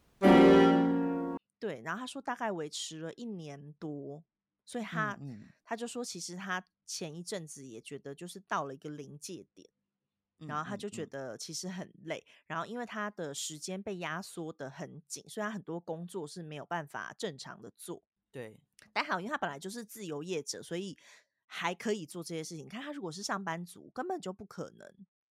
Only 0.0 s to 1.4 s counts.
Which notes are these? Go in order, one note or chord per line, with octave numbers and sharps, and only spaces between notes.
F3 G3 A#3 C#4 F#4